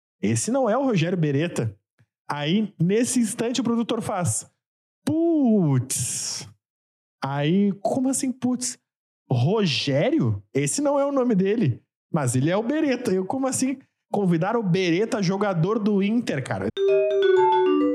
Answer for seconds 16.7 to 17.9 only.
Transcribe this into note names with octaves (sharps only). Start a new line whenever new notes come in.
G4
D#5
G4
F#4
A5
F#4
D4
B4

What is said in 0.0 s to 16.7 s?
Esse não é o Rogério Bereta. Aí, nesse instante, o produtor faz. Putz. Aí, como assim, putz? Rogério? Esse não é o nome dele. Mas ele é o Bereta. Eu, como assim? Convidaram o Bereta, jogador do Inter, cara.